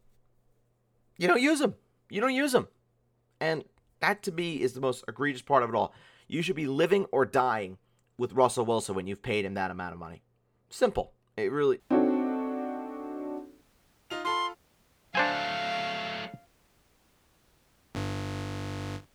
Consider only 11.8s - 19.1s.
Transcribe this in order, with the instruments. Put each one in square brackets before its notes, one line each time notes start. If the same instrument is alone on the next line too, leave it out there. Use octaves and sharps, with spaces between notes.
[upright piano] C4 D4 D#4 F#4 A4 C#5
[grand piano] D#4 F4 F7
[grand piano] F4 A4 B5 [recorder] C6
[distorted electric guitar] F#3 A3 [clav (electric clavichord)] D4 C5 G#5 [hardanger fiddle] F5
[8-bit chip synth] G1 G2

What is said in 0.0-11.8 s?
you don't use him. You don't use him, and that to me is the most egregious part of it all. You should be living or dying with Russell Wilson when you've paid him that amount of money. Simple. It really,